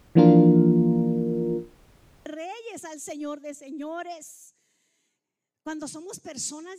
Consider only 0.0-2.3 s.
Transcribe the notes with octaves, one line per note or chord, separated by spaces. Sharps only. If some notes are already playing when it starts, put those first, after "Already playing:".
E3 F3 A#3 D4 F4 A#4